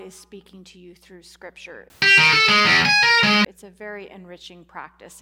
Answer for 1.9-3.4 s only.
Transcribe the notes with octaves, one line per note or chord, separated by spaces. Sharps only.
G4
D#3
A4
G#3
E2
G#5
A#4
G#3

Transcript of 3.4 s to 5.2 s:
It's a very enriching practice.